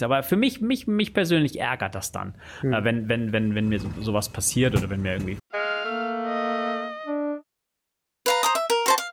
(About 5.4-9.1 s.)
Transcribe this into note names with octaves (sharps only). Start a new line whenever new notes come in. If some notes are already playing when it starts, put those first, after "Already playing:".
G#3 F5 F6
A3 A#3
D#5
D4
B4 F5 A#5
C5 A#5 D#6
E5
A#4
F#4 C5 A5
F5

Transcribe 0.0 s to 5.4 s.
Aber für mich, mich, mich persönlich ärgert das dann, mhm. äh, wenn, wenn, wenn, wenn mir so, sowas passiert oder wenn mir irgendwie